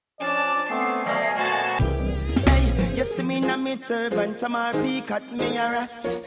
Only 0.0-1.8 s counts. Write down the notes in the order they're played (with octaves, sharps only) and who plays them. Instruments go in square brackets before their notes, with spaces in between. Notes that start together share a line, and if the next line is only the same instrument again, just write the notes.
[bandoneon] F3 C#4 D4 [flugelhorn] D5 [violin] A5
[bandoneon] A3 B3 C4 [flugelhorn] G#5 [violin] C7
[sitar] F#3 A3 [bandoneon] D#5 F5
[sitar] B2 A#3 C5 [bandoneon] A3 [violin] F#4 A5